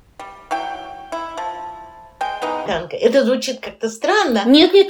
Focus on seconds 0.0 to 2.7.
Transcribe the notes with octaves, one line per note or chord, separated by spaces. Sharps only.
G3
F#3 E4 G5
E4
F3
G#3 G5
E3 G#3 B3 D#4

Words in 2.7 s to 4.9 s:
танка. Это звучит как-то странно. Нет, нет,